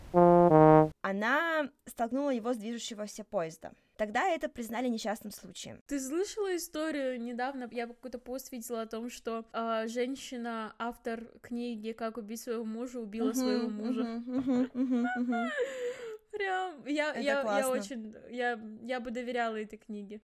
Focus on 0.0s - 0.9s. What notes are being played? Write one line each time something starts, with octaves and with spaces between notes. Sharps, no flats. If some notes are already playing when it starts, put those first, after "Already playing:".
F3
D#3